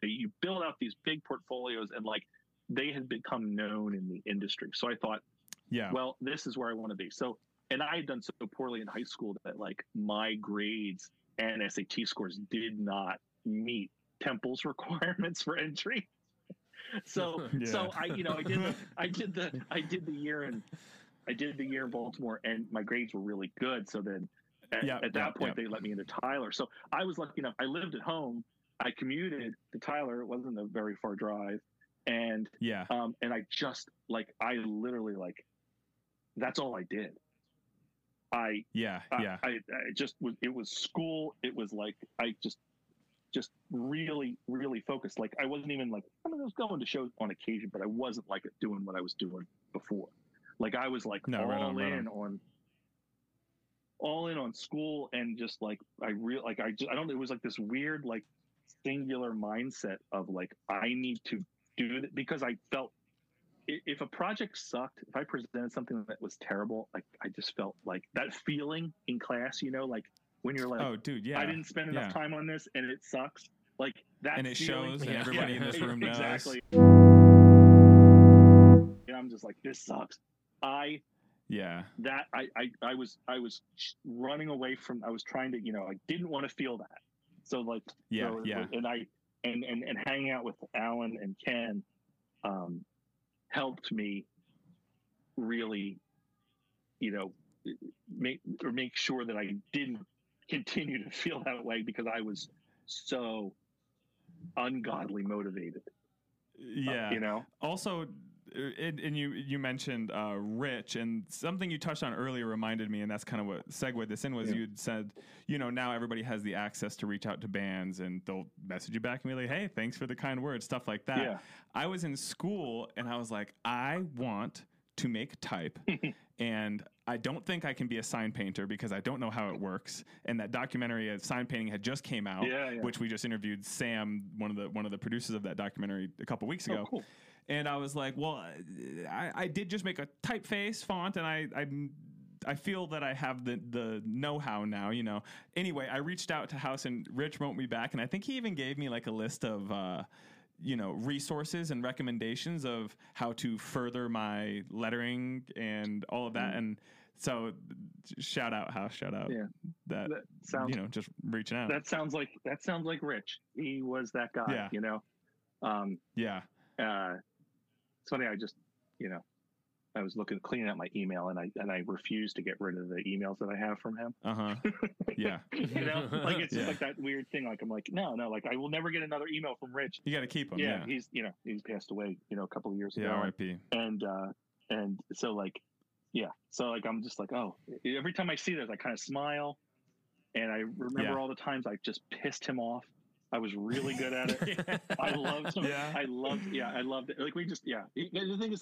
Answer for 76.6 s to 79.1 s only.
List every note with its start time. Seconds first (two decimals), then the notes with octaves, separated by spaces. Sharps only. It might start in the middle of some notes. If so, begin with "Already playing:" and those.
76.75 G2 E3 B3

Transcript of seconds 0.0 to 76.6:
they, you build out these big portfolios, and like they had become known in the industry. So I thought, Yeah. well, this is where I want to be. So, and I had done so poorly in high school that like my grades and SAT scores did not meet Temple's requirements for entry. So, Yeah. so I, you know, I did, the, I did the, I did the year in, I did the year in Baltimore, and my grades were really good. So then, at, Yeah, at that yeah, point, yeah. they let me into Tyler. So I was lucky enough. I lived at home. I commuted to Tyler. It wasn't a very far drive, and yeah. um, and I just like I literally like that's all I did. I Yeah. I, Yeah. I, I just was it was school. It was like I just just really really focused. Like I wasn't even like I mean I was going to shows on occasion, but I wasn't like doing what I was doing before. Like I was like No, all right on, right in on. all in on school and just like I real like I just I don't it was like this weird like singular mindset of like I need to do it because I felt if a project sucked, if I presented something that was terrible, like I just felt like that feeling in class, you know, like when you're like, oh, dude, yeah. I didn't spend enough yeah. time on this and it sucks. Like that, And it feeling- shows, and Yeah. everybody in this room knows. exactly.